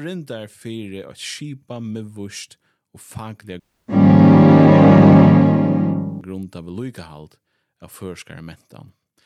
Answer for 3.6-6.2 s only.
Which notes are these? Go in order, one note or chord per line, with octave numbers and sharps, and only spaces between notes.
G#2 D#3 F3 G3 A#3 C#4